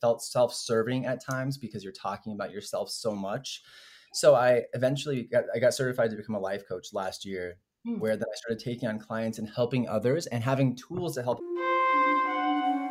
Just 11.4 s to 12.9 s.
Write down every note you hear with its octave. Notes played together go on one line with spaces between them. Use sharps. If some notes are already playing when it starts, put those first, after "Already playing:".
Already playing: F4
C5
D4
C#4
D4
F#5
D4
C#4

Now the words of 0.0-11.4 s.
felt self serving at times because you're talking about yourself so much. So I eventually got, I got certified to become a life coach last year, mm. where then I started taking on clients and helping others and having tools to help